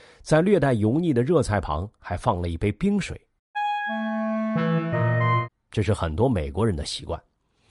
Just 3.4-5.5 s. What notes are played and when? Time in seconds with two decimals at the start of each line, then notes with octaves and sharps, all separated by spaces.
3.56 G#5
3.89 A3
4.56 E3
4.92 A#2 D#5
5.20 C6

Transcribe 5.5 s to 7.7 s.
这是很多美国人的习惯。